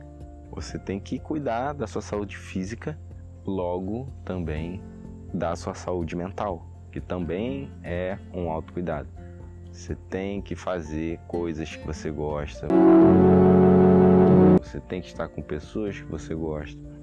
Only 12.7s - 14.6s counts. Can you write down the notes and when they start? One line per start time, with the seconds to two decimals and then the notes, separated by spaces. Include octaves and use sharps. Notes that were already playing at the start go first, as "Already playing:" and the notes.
Already playing: F#3 C#4 E4
13.01 F#2 C#3 F#3 A3
14.27 F#2 D#3 F#3